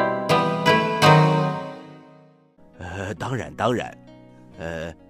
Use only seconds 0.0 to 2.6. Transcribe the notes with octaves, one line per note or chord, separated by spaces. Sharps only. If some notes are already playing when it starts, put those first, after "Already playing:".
Already playing: B2 G3 C4 E4
E3 G3 B3
A3 E4 B4
D#3 F#3 C4 D#4 F#4